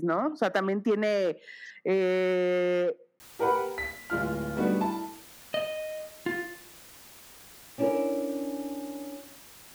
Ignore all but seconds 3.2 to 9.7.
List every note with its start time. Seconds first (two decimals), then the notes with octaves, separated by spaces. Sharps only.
3.39 G4 A#4 B4 F#5 B5
3.78 B6
4.10 D1 G#3 F4 F6
4.57 G3 A3 B3 D4 D#4 F#4
4.80 E4 A5
5.54 D#5
6.26 F4
7.78 C#4 D4 E4 G4 A4 A#4